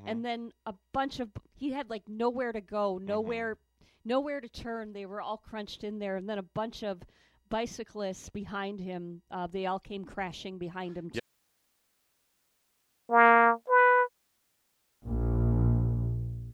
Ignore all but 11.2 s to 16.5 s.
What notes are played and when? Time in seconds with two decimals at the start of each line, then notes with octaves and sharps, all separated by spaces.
13.10 A#3
13.69 B4
15.07 A#1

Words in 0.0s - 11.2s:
and then a bunch of he had like nowhere to go, Mm-hmm. nowhere nowhere to turn. They were all crunched in there and then a bunch of bicyclists behind him uh, they all came crashing behind him too.